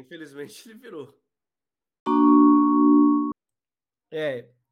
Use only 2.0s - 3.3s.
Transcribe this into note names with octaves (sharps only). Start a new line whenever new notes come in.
A#3 D4 F#4 C#6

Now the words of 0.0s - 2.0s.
Infelizmente ele virou.